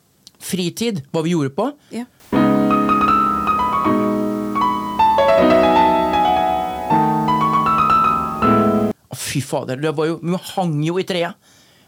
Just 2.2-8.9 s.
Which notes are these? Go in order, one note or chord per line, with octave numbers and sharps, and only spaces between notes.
C#3 G#3 B3 D#4
D#6
D#6
D#6
E6
D#6
B5
C#6
B2 G#3 D#4 C#6
C#6
B5
A5
C#5
E5
F#3 B3 D#4 D#5
E5
G#5
A5
G#5
F#5
G#5
D#3 A3 D#4 A5
B5
C#6
C#6
E6
D#6
E6
D#6
A2 G#3 B3 E4 E6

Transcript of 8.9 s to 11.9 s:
Å, fy fader, det var jo, vi hang jo i treet.